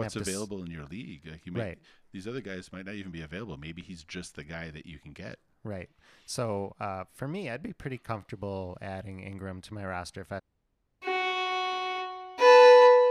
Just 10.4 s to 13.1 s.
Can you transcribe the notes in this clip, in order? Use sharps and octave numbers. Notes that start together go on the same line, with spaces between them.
F#4
B4 A5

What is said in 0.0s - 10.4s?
what's have to. s- available in your league. Like you might, Right. these other guys might not even be available. Maybe he's just the guy that you can get. Right. So uh, for me, I'd be pretty comfortable adding Ingram to my roster if I